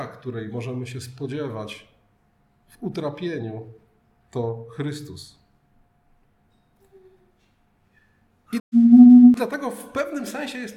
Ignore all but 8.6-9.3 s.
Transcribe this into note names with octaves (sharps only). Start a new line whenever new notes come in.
A#3
B3
B3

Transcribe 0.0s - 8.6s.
której możemy się spodziewać w utrapieniu, to Chrystus. I